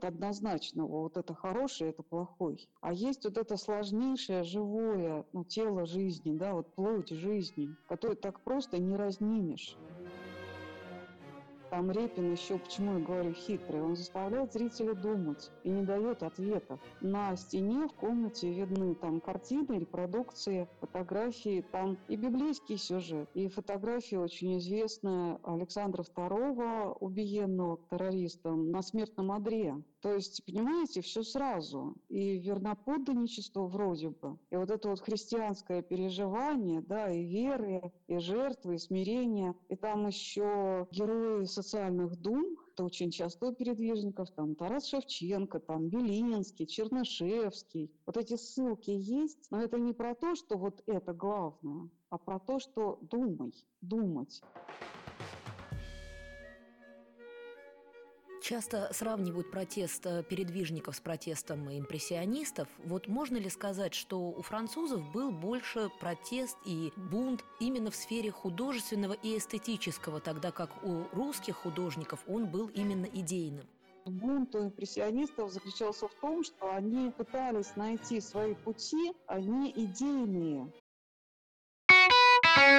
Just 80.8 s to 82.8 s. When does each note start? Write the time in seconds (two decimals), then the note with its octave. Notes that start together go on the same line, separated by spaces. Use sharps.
81.90 F#4
82.11 B4
82.45 E4
82.57 C#4